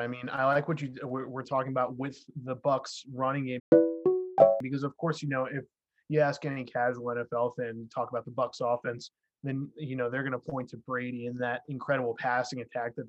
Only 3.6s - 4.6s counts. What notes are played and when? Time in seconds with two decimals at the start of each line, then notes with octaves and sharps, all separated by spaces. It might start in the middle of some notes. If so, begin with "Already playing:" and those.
3.72 E4 B4 D5
4.06 F#4
4.38 C#5 E5 G5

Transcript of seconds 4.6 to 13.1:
because, of course, you know if you ask any casual NFL fan talk about the Bucks offense, then you know they're going to point to Brady and that incredible passing attack that